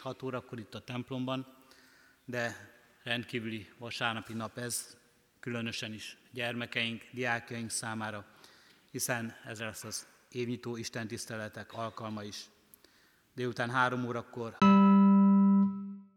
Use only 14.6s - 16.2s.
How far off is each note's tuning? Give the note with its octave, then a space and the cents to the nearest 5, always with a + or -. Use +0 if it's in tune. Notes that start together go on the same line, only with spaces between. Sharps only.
G3 +10 B5 +0 E6 -15